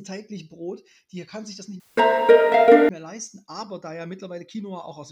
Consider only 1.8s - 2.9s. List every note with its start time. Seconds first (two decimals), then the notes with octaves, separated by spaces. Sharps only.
1.97 C5 E5 A#5
2.29 A#4 D#5
2.52 E5 F5
2.68 D4 A#4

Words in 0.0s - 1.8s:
täglich Brot, die kann sich das nicht